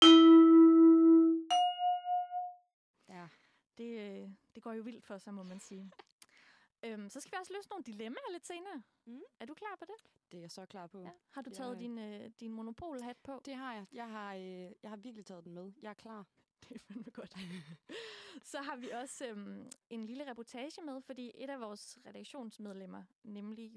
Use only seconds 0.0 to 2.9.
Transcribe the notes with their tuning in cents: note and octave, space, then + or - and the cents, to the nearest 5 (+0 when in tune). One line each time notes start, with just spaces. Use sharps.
E4 -10
F5 +45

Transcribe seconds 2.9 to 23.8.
ja. Det, øh, det går jo vildt for sig, må man sige. Øhm, så skal vi også løse nogle dilemmaer lidt senere. Mm. Er du klar på det? Det er jeg så klar på. Ja. Har du taget er- din, øh, din monopolhat på? Det har jeg. Jeg har, øh, jeg har virkelig taget den med. Jeg er klar. Det er fandme godt. så har vi også øhm, en lille reportage med, fordi et af vores redaktionsmedlemmer, nemlig